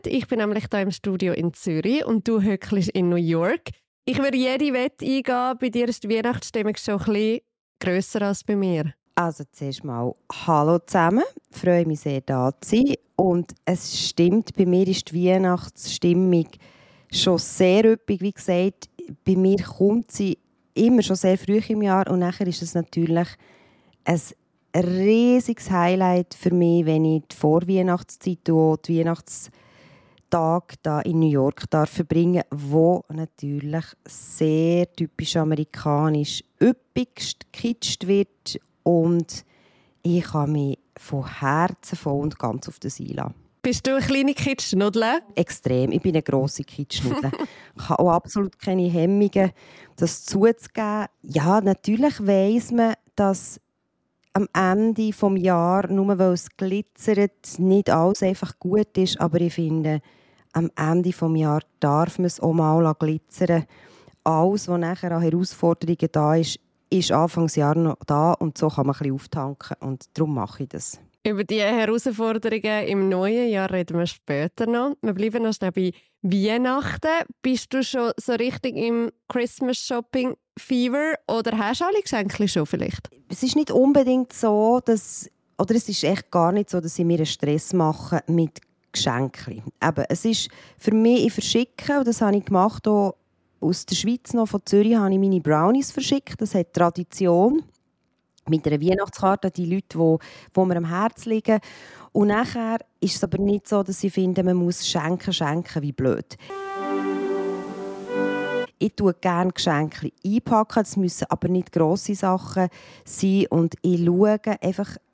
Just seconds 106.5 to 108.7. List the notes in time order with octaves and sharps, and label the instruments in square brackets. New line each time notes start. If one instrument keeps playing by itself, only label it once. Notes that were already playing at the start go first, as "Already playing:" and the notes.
Already playing: [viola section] G4
G3 B3 D4
F#3 B3 D4
D3 G3 B3
D3 G3 B3 D4 B4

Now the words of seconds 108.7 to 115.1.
Ich tue gerne Geschenke einpacken, es müssen aber nicht grosse Sachen sein und ich schaue einfach,